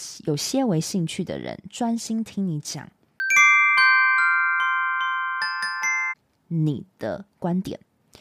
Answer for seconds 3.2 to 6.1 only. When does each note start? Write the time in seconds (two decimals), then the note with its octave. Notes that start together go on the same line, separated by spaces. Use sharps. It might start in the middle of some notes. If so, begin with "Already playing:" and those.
Already playing: G6
3.30 D7
3.36 D6 C7
3.77 C6 G6
4.18 F6
4.60 C6
5.01 C6
5.42 A5 A6
5.62 A6
5.82 A5 C7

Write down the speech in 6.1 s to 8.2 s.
你的观点，